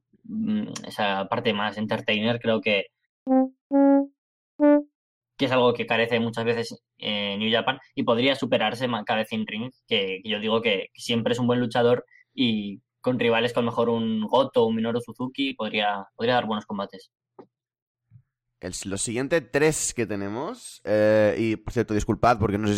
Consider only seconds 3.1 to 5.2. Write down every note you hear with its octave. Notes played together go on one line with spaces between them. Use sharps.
C4
C#4
D4